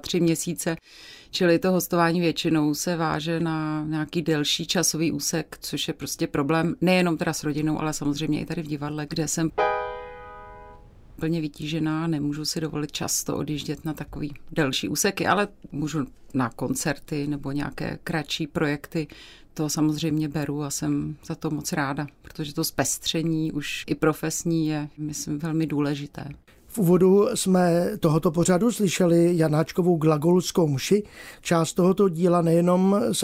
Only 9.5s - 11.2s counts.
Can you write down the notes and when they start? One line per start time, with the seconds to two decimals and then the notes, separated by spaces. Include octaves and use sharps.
9.58 G#4 B4 D#5 G5 G#5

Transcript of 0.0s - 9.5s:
tři měsíce, čili to hostování většinou se váže na nějaký delší časový úsek, což je prostě problém nejenom teda s rodinou, ale samozřejmě i tady v divadle, kde jsem